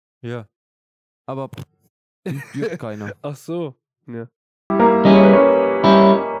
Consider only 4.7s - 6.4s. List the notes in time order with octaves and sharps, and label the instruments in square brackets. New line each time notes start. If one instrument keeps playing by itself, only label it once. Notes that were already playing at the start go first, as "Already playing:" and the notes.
Already playing: [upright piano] G3 E4 G4
A#3 A#4
[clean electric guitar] G3 C#4 E4 G#4 [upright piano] D#5
[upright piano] C#5
B4
C#4 C#5
[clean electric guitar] G3 C#4 E4